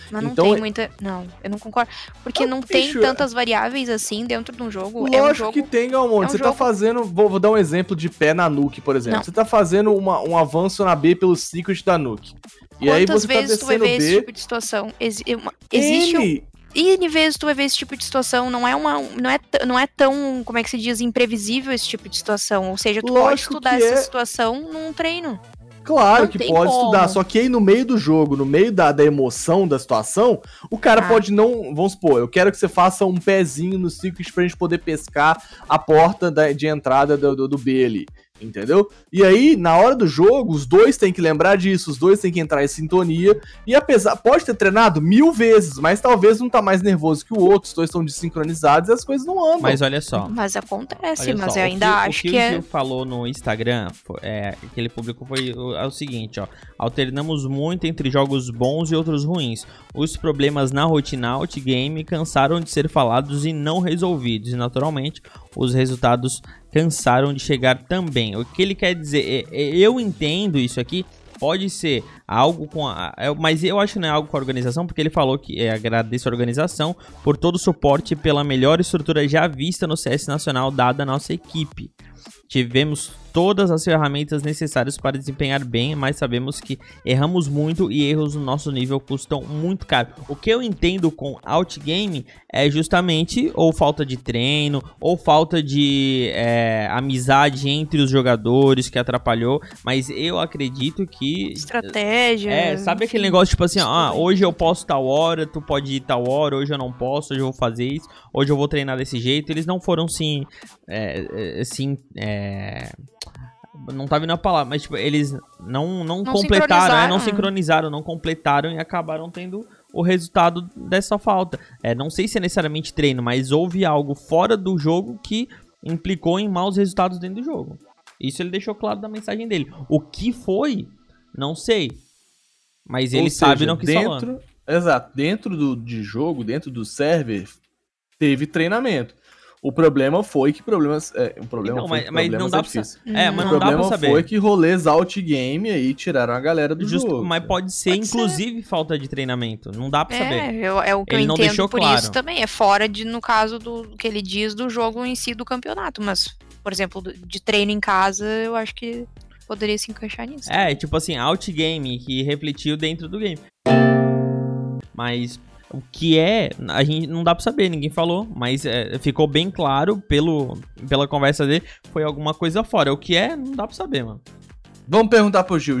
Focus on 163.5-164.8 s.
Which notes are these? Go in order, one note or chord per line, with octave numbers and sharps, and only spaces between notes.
C3 A#3 A5